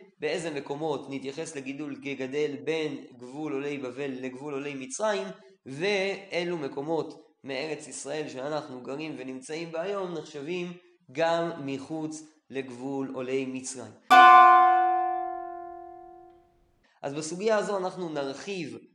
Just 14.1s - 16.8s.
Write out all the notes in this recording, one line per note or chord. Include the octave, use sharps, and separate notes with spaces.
F4 C5 F#5 D6